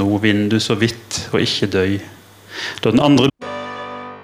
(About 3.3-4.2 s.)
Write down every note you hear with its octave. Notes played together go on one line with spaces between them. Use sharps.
G1 B3 D5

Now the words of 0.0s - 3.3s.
nå, vinner du så vidt og ikke døy. Da den andre